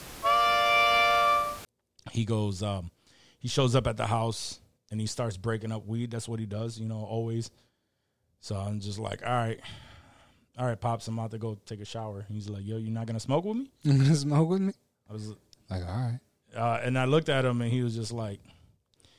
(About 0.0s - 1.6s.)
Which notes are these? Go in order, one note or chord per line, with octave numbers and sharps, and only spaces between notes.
D5 F5 D6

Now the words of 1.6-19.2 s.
he goes, um, he shows up at the house and he starts breaking up weed. That's what he does, you know, always. So I'm just like, all right, all right, pops, I'm about to go take a shower. He's like, yo, you're not gonna smoke with me? You gonna smoke with me? I was, Like, all right. uh, and I looked at him and he was just like,